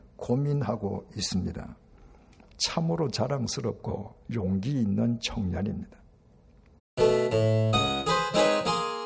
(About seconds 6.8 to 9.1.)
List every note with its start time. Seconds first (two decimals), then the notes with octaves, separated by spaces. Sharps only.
6.98 B2 A3
7.32 A2
7.73 C#2 F#5 D#6
8.07 G#4 B4 C5
8.34 G#3 C4 D#4 G#4 B4 C#5
8.65 A#3 G#4 C6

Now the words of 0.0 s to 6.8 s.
고민하고 있습니다. 참으로 자랑스럽고 용기 있는 청년입니다.